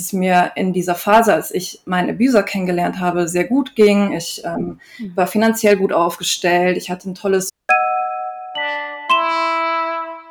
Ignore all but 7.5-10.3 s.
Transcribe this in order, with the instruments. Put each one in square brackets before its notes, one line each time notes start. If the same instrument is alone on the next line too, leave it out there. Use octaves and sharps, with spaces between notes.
[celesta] D#5 F#5 E6 [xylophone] G#6 D#7
[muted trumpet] D4 [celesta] B6 F#7
[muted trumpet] E4 [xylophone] C6 E7 G7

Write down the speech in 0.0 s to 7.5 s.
es mir in dieser Phase, als ich meinen Abuser kennengelernt habe, sehr gut ging. Ich ähm, mhm. war finanziell gut aufgestellt, ich hatte ein tolles